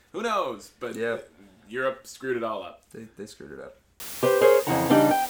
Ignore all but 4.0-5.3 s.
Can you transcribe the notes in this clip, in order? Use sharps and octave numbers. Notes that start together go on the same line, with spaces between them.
G4 B4 C5
G#4 A#4 C5 C#5
F2 C#3 E3 E4 F#5 A#5
C#3 E3 G3 D4 D#4 G4
G5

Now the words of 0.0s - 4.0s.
who knows but Yeah. Europe screwed it all up They, they screwed it up.